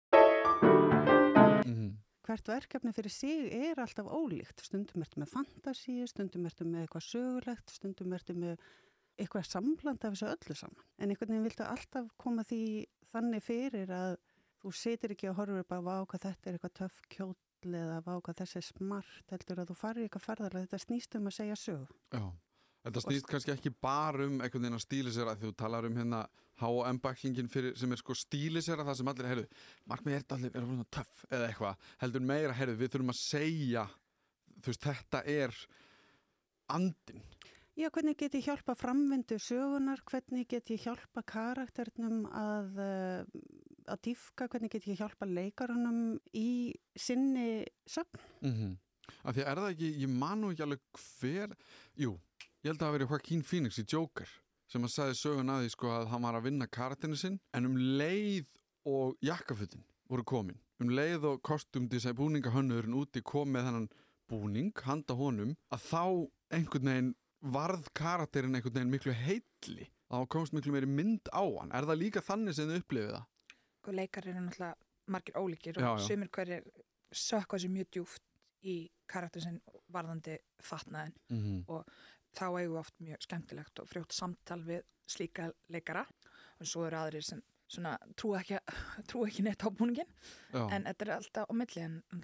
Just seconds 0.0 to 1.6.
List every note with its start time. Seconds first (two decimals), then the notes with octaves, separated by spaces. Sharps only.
0.12 E4 A4 C#5 D#5 E5
0.45 D6
0.62 A#1 D#3 G3 A3 D4 F#4
0.91 D2
1.07 D4 G4 C5
1.35 D2 C3 G#3 A4 D#5